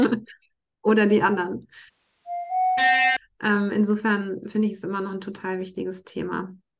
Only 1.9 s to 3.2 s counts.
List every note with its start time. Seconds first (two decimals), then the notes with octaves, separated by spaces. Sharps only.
2.26 F5
2.49 F#5
2.78 C4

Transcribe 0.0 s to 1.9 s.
Oder die anderen.